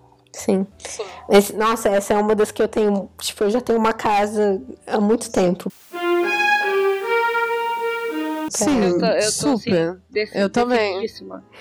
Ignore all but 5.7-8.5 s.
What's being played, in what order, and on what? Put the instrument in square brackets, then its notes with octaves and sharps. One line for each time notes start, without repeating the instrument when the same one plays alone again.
[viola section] F4
G#5
G4
A#4
A#4
A#4
D#4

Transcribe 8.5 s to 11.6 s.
Pra... Sim, eu, tô, eu tô, super. Assim, eu também.